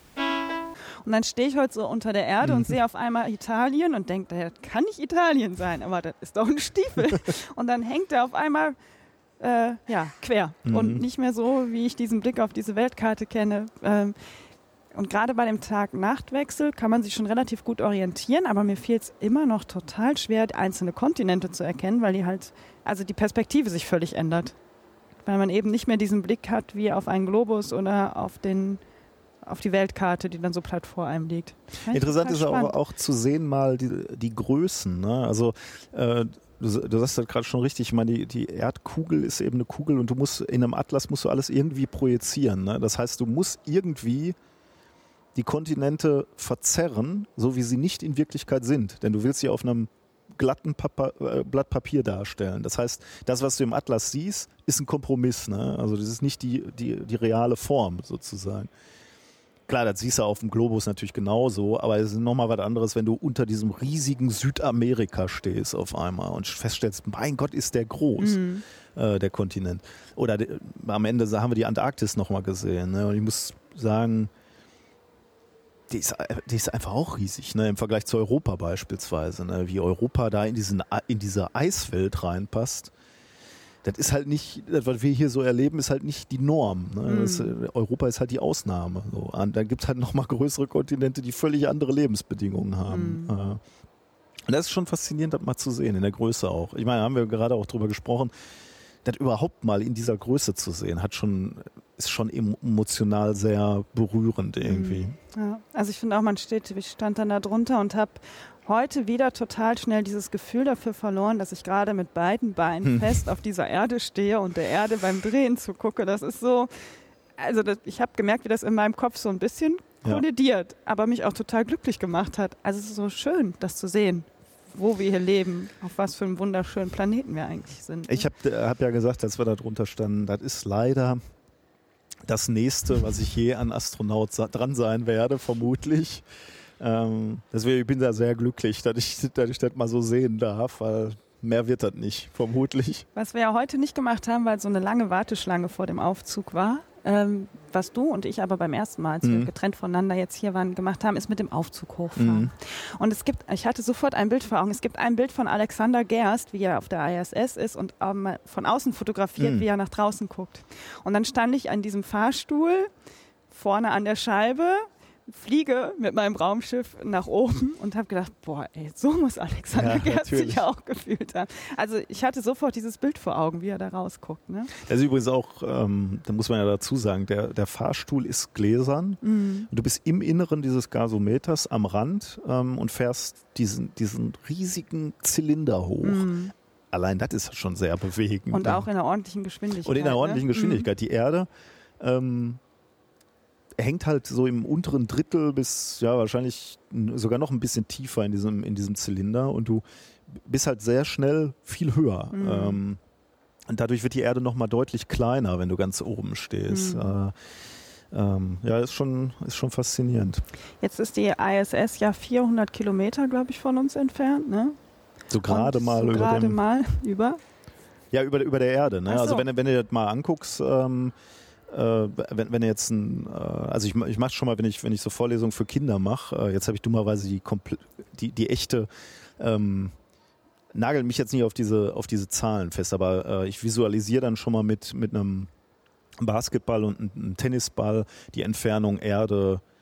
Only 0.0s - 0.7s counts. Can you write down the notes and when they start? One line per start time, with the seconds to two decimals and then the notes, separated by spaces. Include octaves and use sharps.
0.17 C#4 E4